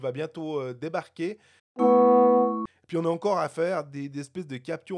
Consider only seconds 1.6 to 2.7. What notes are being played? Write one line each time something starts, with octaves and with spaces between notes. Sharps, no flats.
A3 B3 E4 C#6